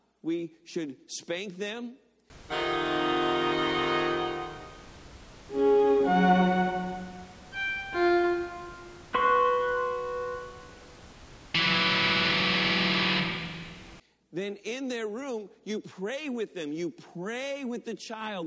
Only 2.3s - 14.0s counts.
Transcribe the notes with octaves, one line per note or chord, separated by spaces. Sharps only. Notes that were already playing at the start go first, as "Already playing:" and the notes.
F2 C3 D#3 D#4 F4 F#5
C#4 G#4
F#3 F#5
G5
F4
F#4 B4 C6 C#6
E3 F#3